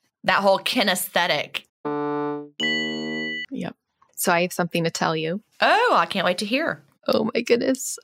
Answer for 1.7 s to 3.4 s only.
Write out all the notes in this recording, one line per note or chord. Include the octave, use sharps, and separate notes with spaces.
D3
D#2 B6 F#7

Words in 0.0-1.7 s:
That whole kinesthetic.